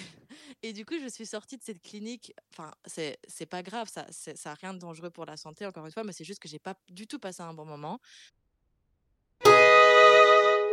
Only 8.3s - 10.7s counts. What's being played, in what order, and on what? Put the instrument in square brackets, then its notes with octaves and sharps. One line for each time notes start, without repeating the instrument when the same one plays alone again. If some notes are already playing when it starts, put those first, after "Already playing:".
[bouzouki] G#4 [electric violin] B4 D#5